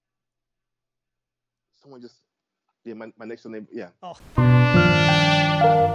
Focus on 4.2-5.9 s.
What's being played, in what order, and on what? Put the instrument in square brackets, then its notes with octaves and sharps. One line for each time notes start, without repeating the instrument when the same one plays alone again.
[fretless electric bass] B2 [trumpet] D4 [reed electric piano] C6
[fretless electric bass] G2 D#3 F3 [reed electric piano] A#2 F6
[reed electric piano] G5
A#4 F5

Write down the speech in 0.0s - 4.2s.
Someone just yeah my, my next door neighbor yeah oh.